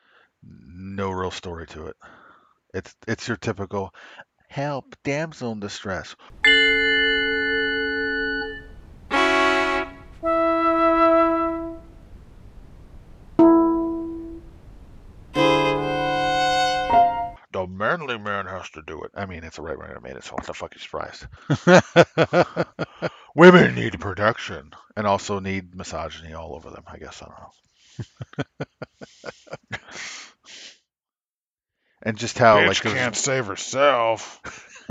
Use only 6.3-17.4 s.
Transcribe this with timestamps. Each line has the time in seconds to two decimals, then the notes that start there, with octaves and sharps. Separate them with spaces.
6.45 C#4 A4 F#6 A6 C7 F#7
9.10 C#4 E4 F#4
10.24 E4 E5
13.39 E4
15.35 D3 G3 E4 G#4 C5
15.79 C5 F#5
16.90 F5 A#5